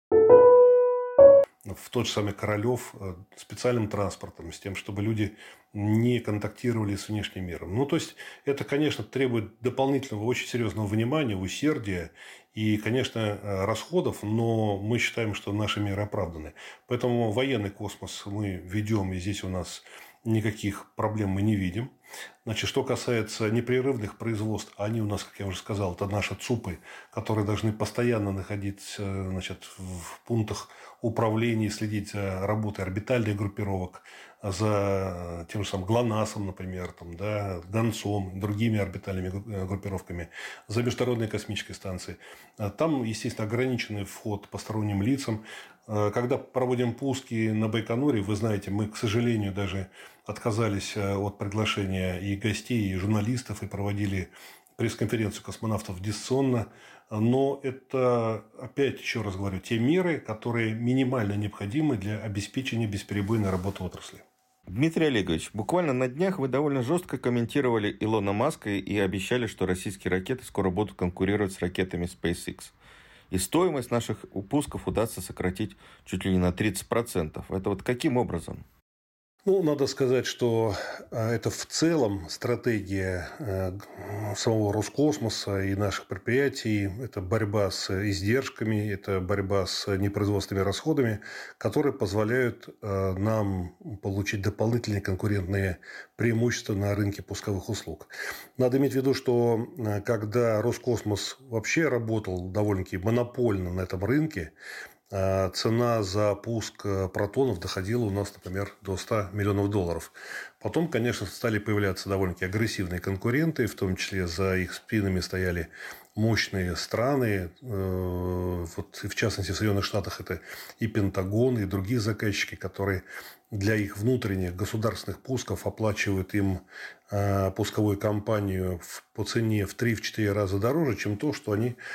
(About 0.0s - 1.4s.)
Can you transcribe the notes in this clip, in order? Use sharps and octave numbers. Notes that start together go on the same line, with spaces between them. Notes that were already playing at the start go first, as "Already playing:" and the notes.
A4
B4
C#5